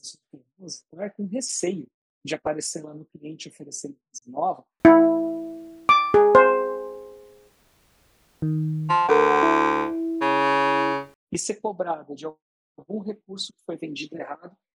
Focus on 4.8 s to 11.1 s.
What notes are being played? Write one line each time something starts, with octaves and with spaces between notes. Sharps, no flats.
E4
D6
G#4
C5
D#3
F3
D2 A4 A#4 F#5
E4
C#3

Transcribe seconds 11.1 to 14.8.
e ser cobrado de algum recurso que foi vendido errado,